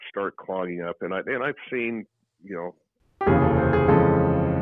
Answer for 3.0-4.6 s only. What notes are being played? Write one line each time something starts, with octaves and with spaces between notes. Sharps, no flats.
G4
F1 D#2 C#3 E3 G#4
A4
C5
G#4
F2 C#3 E3 G#3 A4